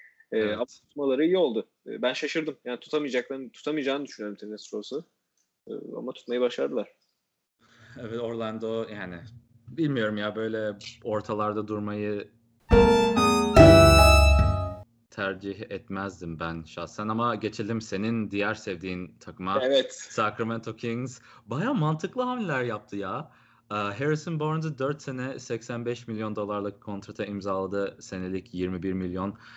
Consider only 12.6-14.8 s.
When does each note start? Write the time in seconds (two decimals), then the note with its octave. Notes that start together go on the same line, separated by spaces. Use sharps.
12.71 B1 G3 A3 A#4 A5
13.16 E2 D#6
13.56 C#2 F#2 E3 G4 E5 E6
13.98 D#5 G#5
14.39 F#2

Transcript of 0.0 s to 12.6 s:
Evet. Ama tutmaları iyi oldu. Ben şaşırdım. Yani tutamayacaklarını, tutamayacağını düşünüyorum Terence Ross'u. Ama tutmayı başardılar. Evet Orlando yani bilmiyorum ya böyle ortalarda durmayı